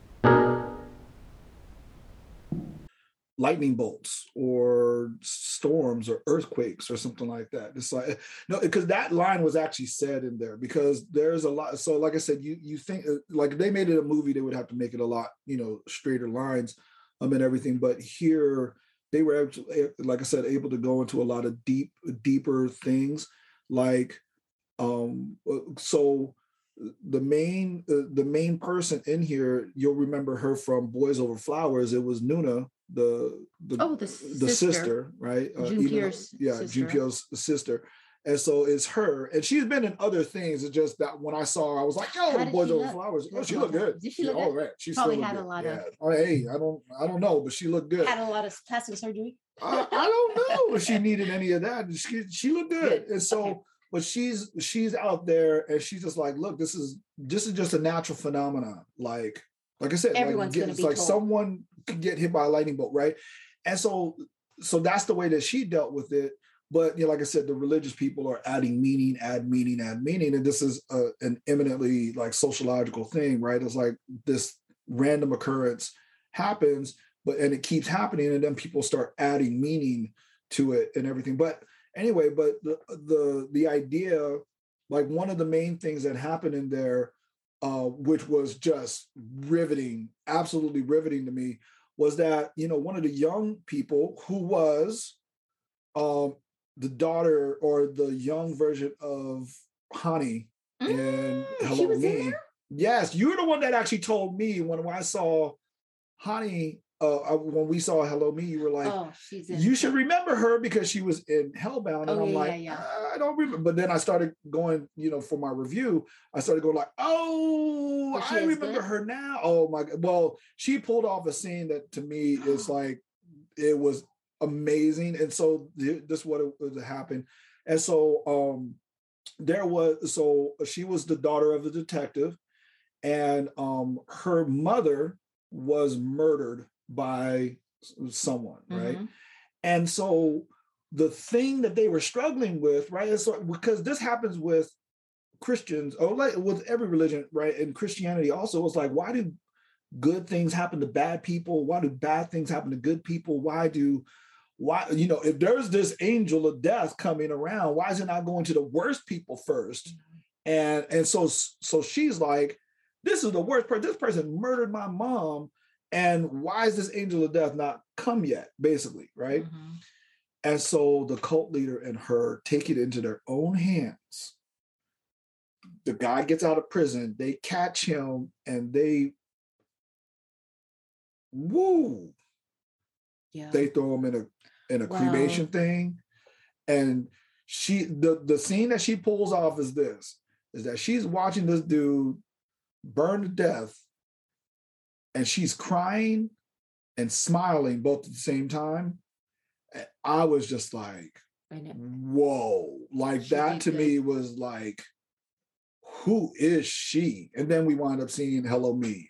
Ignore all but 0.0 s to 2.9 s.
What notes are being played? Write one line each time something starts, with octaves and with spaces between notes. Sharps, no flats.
B2 D4 G#4 A#4